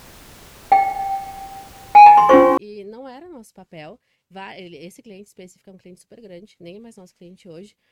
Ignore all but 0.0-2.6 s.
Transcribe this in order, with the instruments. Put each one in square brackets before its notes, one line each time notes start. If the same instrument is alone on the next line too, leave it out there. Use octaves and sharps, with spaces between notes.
[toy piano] G5
G#5
A#5
C6
C#4 F4 C5 C#6